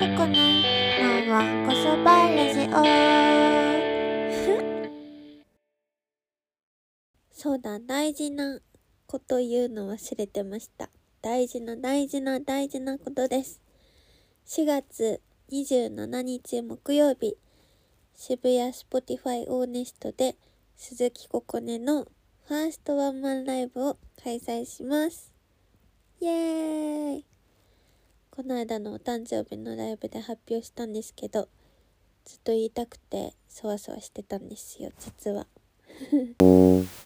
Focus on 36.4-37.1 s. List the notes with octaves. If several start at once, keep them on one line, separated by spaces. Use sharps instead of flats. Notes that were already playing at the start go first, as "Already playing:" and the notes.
Already playing: F#2